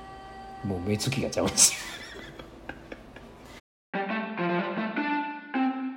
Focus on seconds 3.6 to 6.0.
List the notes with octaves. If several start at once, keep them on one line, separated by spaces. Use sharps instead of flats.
G3
A3
F3
F3
G3
A3
D4
C4